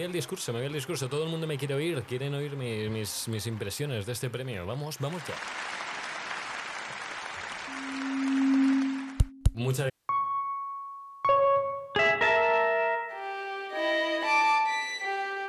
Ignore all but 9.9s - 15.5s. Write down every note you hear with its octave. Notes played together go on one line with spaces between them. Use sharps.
C#6
C#5 C#6
G#4 E5
A#4 E5 A5
G4
E4 D#5
A5 D6
B6
G4